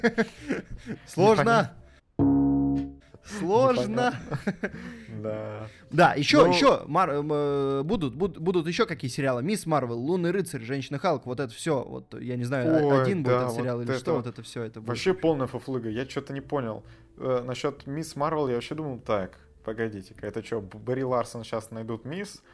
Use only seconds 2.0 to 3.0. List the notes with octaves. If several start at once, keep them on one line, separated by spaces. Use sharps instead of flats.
C#2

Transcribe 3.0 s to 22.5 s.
Сложно. Да. Да, еще, Но... еще Мар... Э, будут, будут, еще какие сериалы. Мисс Марвел, Лунный рыцарь, Женщина Халк, вот это все. Вот я не знаю, один будет этот сериал или что, вот это все это. Вообще полная фуфлыга. Я что-то не понял. Э, насчет Мисс Марвел я вообще думал так. Погодите-ка, это что, Барри Ларсон сейчас найдут мисс?